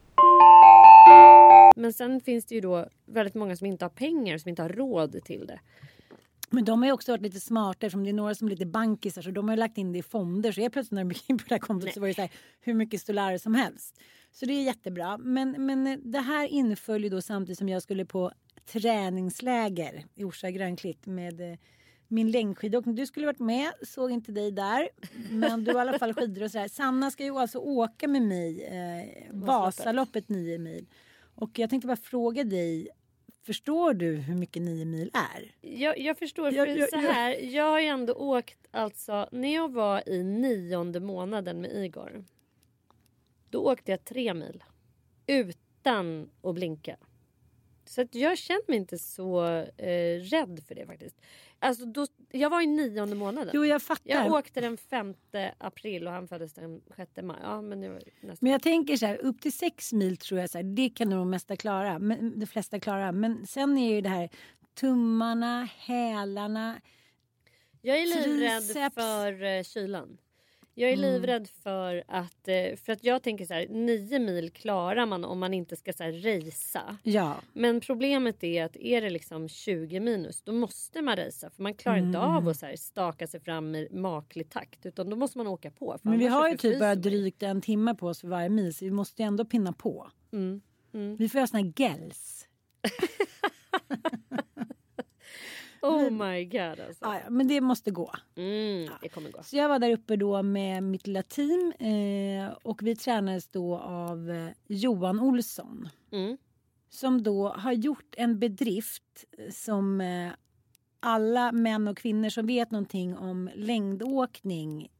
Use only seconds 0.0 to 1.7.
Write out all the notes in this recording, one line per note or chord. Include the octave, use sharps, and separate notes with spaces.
F4 D5 C6
A5
G5
A5
F4 D5 A5
G5